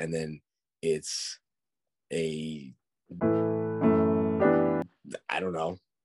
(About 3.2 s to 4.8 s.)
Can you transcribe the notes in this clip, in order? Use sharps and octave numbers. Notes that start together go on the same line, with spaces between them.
A2 E3 A3 E4 B4
F#2 E3 A3
E3 B3 D4 G4